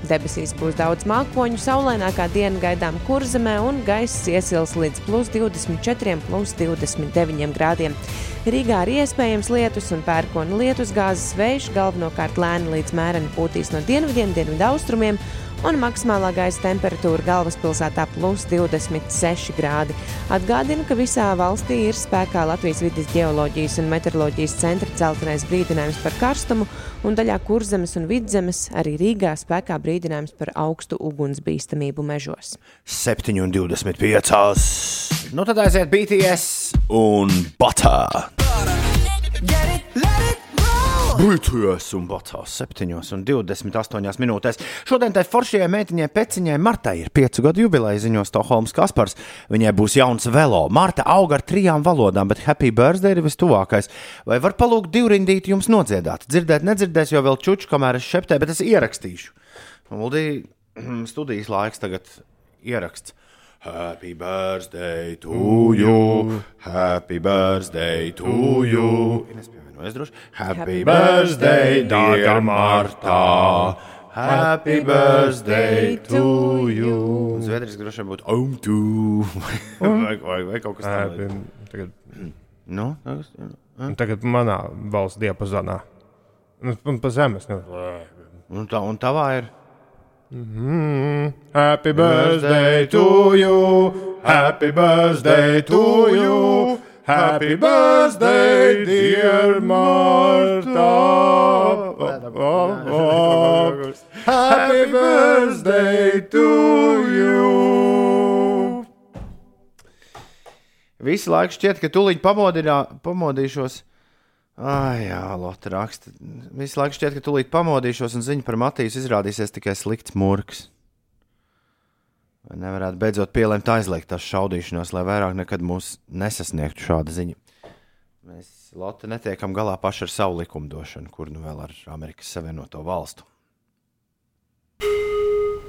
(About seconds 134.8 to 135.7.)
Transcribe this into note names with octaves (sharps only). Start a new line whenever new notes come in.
G#4